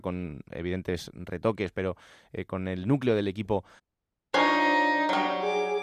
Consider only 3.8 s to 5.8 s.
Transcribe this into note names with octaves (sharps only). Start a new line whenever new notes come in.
F3 D4 D#4 C#5 G#5
F#3 G3
G#4 D6